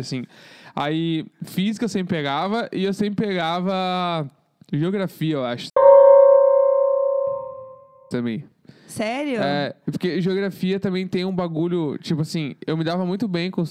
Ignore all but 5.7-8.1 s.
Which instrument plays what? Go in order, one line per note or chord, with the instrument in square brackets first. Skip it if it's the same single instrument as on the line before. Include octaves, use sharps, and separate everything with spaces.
[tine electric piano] C5 C#5 A#5 C6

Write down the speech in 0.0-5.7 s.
assim. Aí, física eu sempre pegava e eu sempre pegava geografia, eu acho,